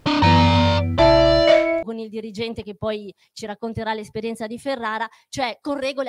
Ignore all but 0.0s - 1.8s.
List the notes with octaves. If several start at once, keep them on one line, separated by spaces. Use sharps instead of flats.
D4 D#5
F#2 E3 B3 D5 A#5
A1 C3 E4 D5 A5
D#5 E5 C#7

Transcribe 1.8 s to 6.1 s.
con il dirigente che poi ci racconterà l'esperienza di Ferrara, cioè con regole